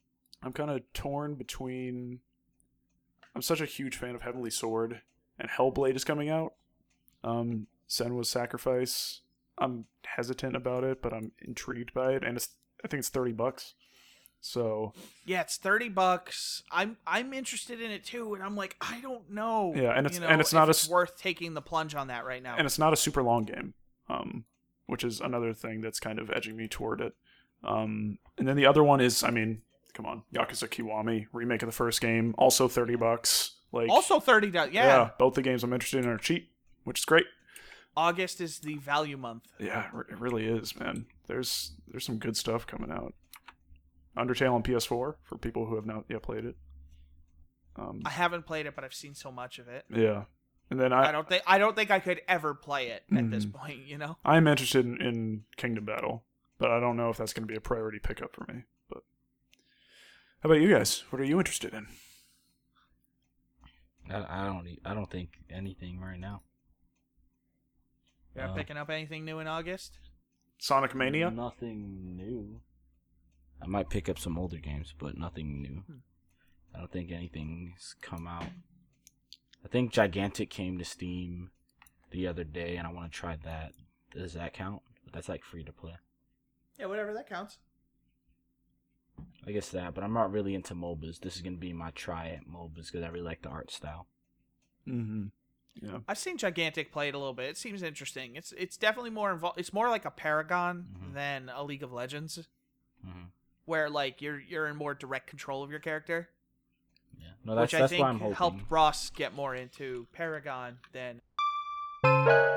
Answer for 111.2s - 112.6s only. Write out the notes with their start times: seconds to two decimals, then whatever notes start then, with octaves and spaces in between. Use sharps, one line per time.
111.39 D6
112.04 C#3 C5 A5 C6 E6 D#7
112.26 A#4 C#5 D#5 E5 G#5 F#6